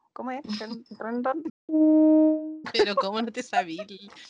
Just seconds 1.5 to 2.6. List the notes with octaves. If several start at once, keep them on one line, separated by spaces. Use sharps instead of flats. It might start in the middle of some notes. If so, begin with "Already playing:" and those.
D#4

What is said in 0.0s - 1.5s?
¿Cómo es? Ren- Rendon.